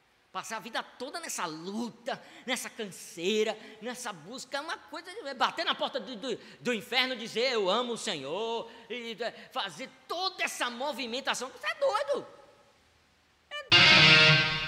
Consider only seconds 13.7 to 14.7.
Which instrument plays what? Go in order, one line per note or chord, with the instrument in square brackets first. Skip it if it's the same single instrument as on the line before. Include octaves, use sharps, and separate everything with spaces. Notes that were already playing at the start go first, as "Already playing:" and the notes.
[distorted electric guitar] F3
F#3
D#4
F#3
D#3